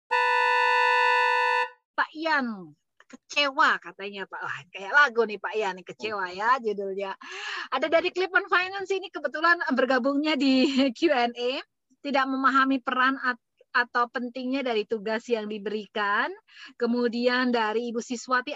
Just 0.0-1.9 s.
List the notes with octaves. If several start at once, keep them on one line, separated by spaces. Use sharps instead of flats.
B4 A5 A#5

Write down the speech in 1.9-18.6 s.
Pak Ian kecewa katanya Pak. Wah, kayak lagu nih Pak Ian kecewa ya judulnya. Ada dari Clipon Finance ini kebetulan bergabungnya di Q&A tidak memahami peran atau pentingnya dari tugas yang diberikan. Kemudian dari Ibu Siswati